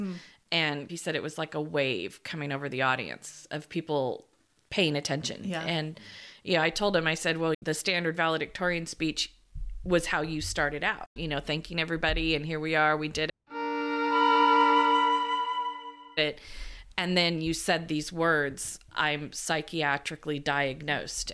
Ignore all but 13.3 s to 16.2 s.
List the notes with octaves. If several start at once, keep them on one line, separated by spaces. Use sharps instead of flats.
D4 A#4
B5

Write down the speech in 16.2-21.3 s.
it. And then you said these words, I'm psychiatrically diagnosed.